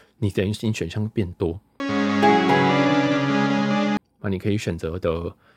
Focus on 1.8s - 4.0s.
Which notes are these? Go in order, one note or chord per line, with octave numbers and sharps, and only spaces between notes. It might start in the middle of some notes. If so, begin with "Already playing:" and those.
Already playing: C#4
G#2
C#4
E4 G#4
F#3
C#3 G#4 B4
D4
C#3
C#3
G#3
G#3
D4